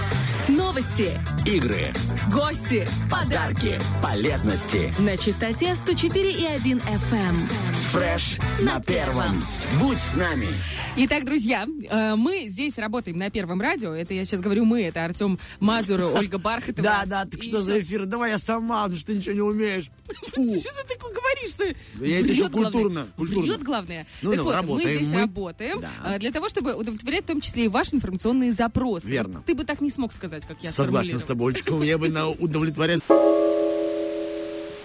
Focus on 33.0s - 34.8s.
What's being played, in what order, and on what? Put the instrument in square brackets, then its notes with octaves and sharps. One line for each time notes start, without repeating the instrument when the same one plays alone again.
[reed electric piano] E4 G#4 C#5 D5